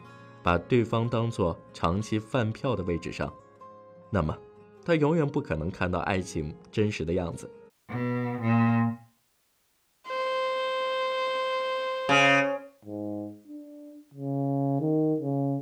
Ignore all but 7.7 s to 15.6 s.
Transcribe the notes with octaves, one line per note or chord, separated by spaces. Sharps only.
B2
A#2
C5
C#3
G#2
D4
C#3
D#3
C#3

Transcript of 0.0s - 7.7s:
把对方当做长期饭票的位置上，那么他永远不可能看到爱情真实的样子。